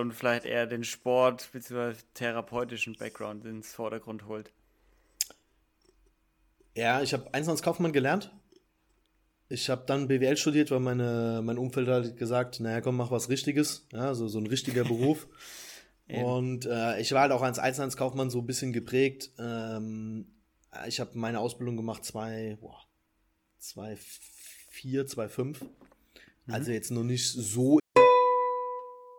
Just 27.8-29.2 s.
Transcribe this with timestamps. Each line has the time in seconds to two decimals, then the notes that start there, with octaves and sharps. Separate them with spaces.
27.96 B4